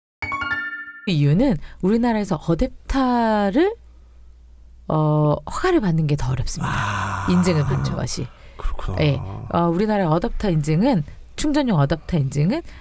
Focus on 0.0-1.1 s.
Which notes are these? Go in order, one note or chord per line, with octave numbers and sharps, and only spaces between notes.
C#7
C#6
F6
A6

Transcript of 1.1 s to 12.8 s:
이유는 우리나라에서 어댑터를 어, 허가를 받는 게더 어렵습니다. 아, 인증을 받는 것이. 그렇구나. 예. 어, 우리나라 어댑터 인증은 충전용 어댑터 인증은